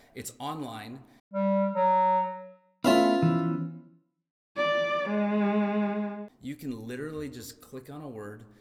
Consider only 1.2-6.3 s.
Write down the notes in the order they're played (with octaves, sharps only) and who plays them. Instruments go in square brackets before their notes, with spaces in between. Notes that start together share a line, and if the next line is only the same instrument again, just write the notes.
[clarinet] G3
F#3
[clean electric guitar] A3 E4 [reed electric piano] B3 C#4 [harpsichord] F4 E5 F5
[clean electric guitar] E3 F3
[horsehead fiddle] D5
G#3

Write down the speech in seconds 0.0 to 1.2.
It's online.